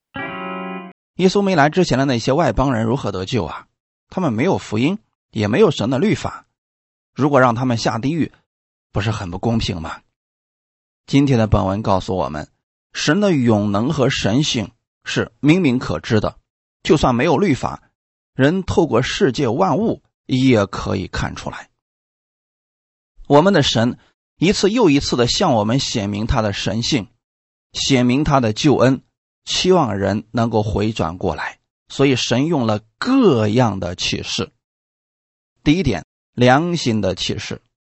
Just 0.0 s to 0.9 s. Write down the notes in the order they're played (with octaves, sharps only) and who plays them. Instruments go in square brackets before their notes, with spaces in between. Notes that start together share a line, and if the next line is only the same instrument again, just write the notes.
[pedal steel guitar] C#4
G4
E4
F4
F#3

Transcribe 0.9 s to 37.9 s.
耶稣没来之前的那些外邦人如何得救啊？他们没有福音，也没有神的律法。如果让他们下地狱，不是很不公平吗？今天的本文告诉我们，神的永能和神性是明明可知的，就算没有律法，人透过世界万物也可以看出来。我们的神一次又一次的向我们显明他的神性，显明他的救恩。期望人能够回转过来，所以神用了各样的启示。第一点，良心的启示。